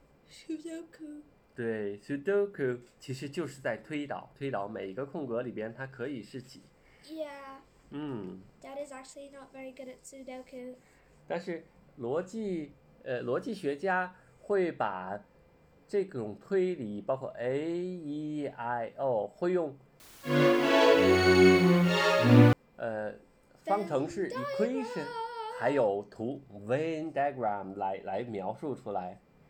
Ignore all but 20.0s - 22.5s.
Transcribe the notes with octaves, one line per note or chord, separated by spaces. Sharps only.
D3 B3 F4 C#5
C#4 E4 A4 B4 C#5 E5
F#2 F#4 C#7
F3
G#4 C#5 D#5 A5 A#5 F6
A#2 B3 D4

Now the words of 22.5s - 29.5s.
呃 方程式 Venn equation， diagram 还有图 Venn diagram 来来描述出来。